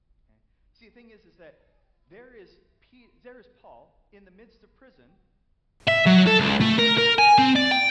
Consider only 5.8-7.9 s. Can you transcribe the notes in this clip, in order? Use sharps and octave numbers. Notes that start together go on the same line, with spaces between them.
E5
F#3
A4
C#2
A3
A#4
A#4
G#5
C4
D5
G5